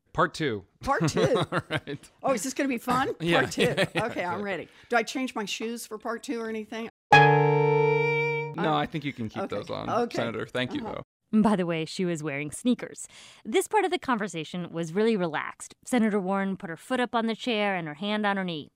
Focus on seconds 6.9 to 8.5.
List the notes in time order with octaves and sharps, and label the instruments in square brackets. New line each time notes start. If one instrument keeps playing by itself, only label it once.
[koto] D3 [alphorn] A4 [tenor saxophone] A#4 [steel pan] G#5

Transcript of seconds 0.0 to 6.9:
Part two. Part two. right. Oh, is this going to be fun? Yeah. Part two. Okay, I'm ready. Do I change my shoes for part two or anything?